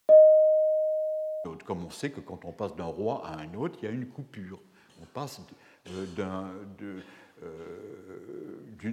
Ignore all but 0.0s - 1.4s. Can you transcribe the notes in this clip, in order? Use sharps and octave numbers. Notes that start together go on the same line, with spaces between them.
D#5